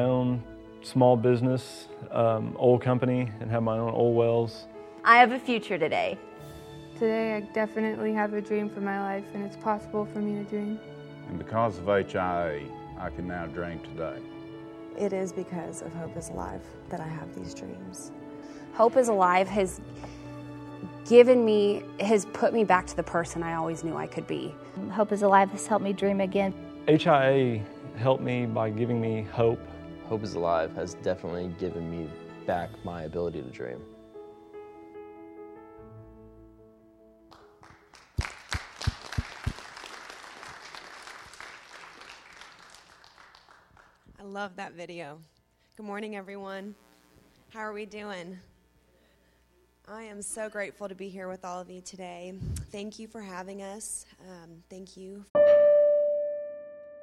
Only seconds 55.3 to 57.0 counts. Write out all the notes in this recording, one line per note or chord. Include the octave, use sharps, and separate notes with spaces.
D5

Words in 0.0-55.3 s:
own small business, um, oil company, and have my own oil wells. I have a future today. Today, I definitely have a dream for my life, and it's possible for me to dream. And because of HIA, I can now dream today. It is because of Hope is Alive that I have these dreams. Hope is Alive has given me, has put me back to the person I always knew I could be. Hope is Alive has helped me dream again. HIA helped me by giving me hope. Hope is Alive has definitely given me back my ability to dream. Love that video. Good morning, everyone. How are we doing? I am so grateful to be here with all of you today. Thank you for having us. Um, thank you